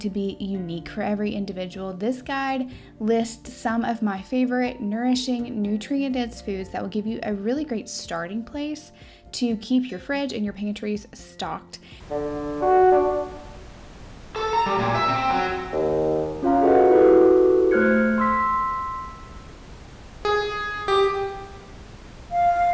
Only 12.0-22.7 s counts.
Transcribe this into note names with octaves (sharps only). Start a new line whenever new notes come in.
D3
F#4
D4
A4
A#5
G3
A#2
E5
C4
F#3
D#2
C#4 F4 F5 A#5
F#4 G#4 A4 B4 D#5 F#5
E4 F#4 G4 A4 B4
A3 C5 F6 F#6 G#6 C#7
C6 E6 B6
G#4
G4
F5